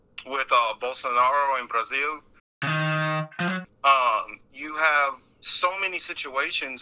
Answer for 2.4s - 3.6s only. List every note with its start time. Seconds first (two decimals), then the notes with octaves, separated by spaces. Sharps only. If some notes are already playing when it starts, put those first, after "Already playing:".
2.63 C#3
2.67 D#3
3.40 F3
3.47 F#3